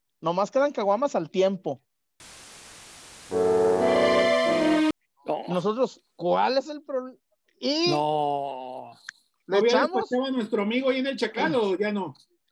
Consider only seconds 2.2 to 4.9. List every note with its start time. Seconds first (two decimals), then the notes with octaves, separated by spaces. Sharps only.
3.32 F#2 A2 A4
3.78 B3 D5 E5 C6
4.45 A2 F3 D#4